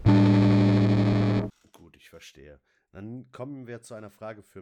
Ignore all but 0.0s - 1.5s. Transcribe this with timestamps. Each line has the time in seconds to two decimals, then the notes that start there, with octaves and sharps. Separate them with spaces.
0.06 A2 G3 D4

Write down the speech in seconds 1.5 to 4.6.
Gut, ich verstehe. Dann kommen wir zu einer Frage für